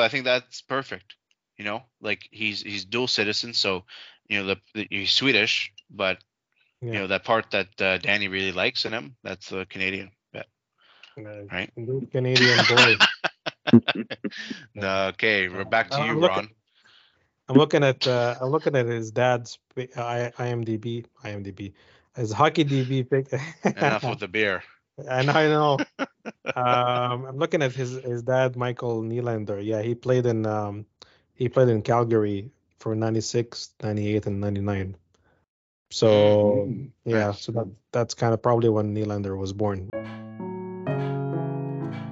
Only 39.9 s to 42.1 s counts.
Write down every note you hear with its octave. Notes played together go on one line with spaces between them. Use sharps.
A2 C#5
F#3
C#3 D#5
E3
A2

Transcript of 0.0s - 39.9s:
I think that's perfect. You know, like he's he's dual citizen, so you know the, the he's Swedish, but yeah. you know that part that uh, Danny really likes in him, that's the Canadian bet. Uh, right. Canadian boy. no, okay, we're back to uh, you, Ron. I'm looking at uh, I'm looking at his dad's I, IMDb IMDb his hockey DB pick. Enough with the beer. And I know. um, I'm looking at his his dad Michael Nylander. Yeah, he played in um, he played in Calgary for 96, 98, and 99. So mm-hmm. yeah, so that that's kind of probably when Nylander was born.